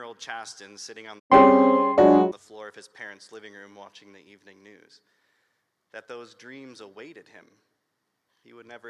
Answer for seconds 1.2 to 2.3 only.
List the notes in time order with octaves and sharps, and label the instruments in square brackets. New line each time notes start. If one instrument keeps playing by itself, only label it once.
[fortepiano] G3 C#4 G#4 [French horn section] C4 [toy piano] C5 C#5 G5 [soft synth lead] C6
[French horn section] F#3 G#3 [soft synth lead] D4 [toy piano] F4 [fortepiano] F#4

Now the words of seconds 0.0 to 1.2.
old Chasten sitting on